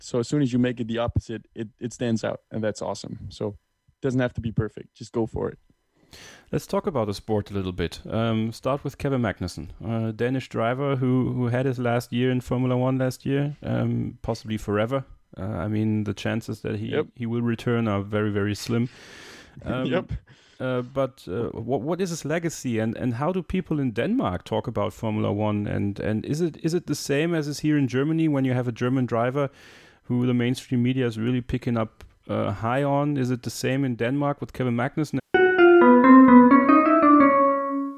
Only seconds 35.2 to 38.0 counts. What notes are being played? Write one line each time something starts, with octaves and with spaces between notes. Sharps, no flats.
F#4
F4
B3
C4
B3
C#4
D#4
E4
D4
C#4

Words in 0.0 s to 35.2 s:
So as soon as you make it the opposite, it, it stands out and that's awesome. So it doesn't have to be perfect. Just go for it. Let's talk about the sport a little bit. Um, start with Kevin Magnussen, a Danish driver who, who had his last year in Formula One last year, um, possibly forever. Uh, I mean, the chances that he, yep. he will return are very, very slim. Um, yep. Uh, but uh, what what is his legacy, and, and how do people in Denmark talk about Formula One? And and is it is it the same as is here in Germany when you have a German driver who the mainstream media is really picking up uh, high on? Is it the same in Denmark with Kevin Magnussen?